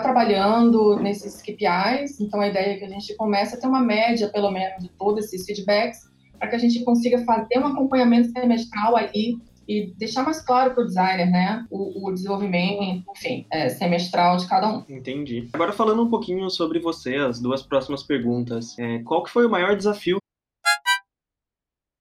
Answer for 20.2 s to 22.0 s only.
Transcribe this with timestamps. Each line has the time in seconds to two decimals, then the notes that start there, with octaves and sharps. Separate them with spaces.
20.66 F5 G#5
20.87 G5 B5